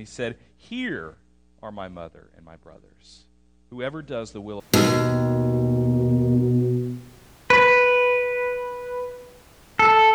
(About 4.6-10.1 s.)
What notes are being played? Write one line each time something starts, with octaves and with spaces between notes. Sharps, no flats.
D#2 B2
B4
A4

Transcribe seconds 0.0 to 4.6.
he said, Here are my mother and my brothers. Whoever does the will